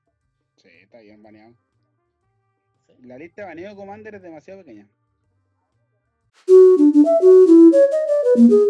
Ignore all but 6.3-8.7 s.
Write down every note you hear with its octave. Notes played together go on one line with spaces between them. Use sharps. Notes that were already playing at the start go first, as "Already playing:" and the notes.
F#4
D4
D4
E5
F#4
E4
C#5
D#5
D5
B4
A#3
G#4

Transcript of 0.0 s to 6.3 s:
Sí, está bien baneado. Sí. La lista de baneo de Commander es demasiado pequeña.